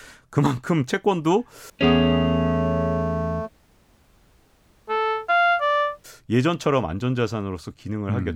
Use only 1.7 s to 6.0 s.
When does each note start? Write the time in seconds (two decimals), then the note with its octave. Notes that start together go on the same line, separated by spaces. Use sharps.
1.81 E2 A3 B3 C#4 G#4 C#5
4.89 A4
5.29 F5
5.61 D5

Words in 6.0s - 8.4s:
예전처럼 안전자산으로서 기능을 하기가 음.